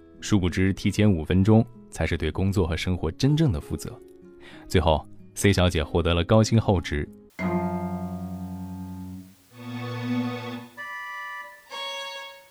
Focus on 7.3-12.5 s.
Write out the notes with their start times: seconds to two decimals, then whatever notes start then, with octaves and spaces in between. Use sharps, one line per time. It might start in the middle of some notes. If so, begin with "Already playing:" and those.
7.39 F#2 F3 C7
9.48 A#2 B3 A5 C#6 D#6
10.77 D5 B5
11.68 C#5 A#5